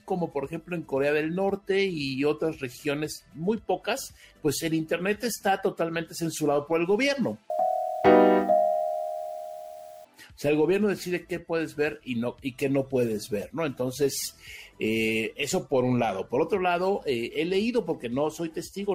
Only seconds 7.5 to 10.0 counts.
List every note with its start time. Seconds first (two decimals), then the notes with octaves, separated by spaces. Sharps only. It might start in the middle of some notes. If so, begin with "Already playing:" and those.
Already playing: D#5 F5
7.59 E5 F#5
8.04 G3 B3 D#4 F#4 F5 G5
8.49 D#5 F5